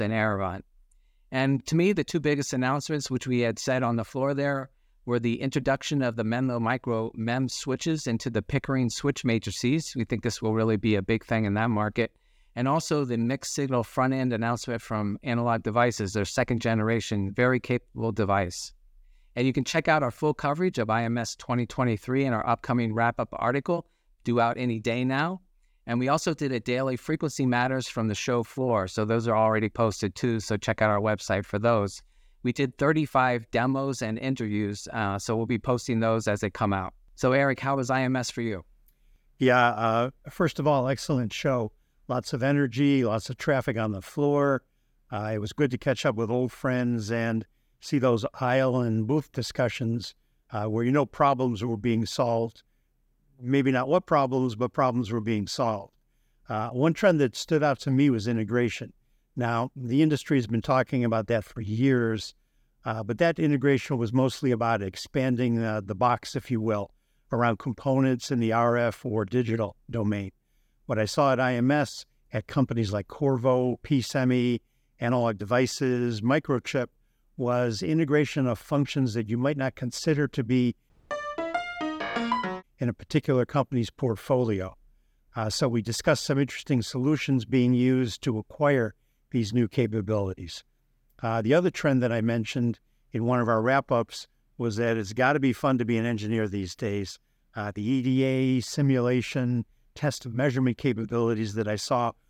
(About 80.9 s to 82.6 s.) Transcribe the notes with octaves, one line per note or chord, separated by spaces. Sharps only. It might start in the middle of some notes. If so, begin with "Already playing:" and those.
D5
E4
F5
D#4
G#1
A#3
B5
F#3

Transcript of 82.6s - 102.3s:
in a particular company's portfolio. Uh, so we discussed some interesting solutions being used to acquire these new capabilities. Uh, the other trend that I mentioned in one of our wrap ups was that it's got to be fun to be an engineer these days. Uh, the EDA, simulation, test measurement capabilities that I saw